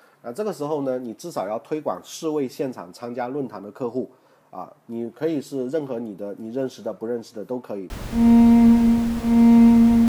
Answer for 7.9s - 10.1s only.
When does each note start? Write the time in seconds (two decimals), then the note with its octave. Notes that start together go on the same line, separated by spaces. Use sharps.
8.13 A#3
9.19 A#3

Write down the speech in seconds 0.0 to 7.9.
那这个时候呢，你至少要推广四位现场参加论坛的客户，啊，你可以是任何你的你认识的、不认识的都可以。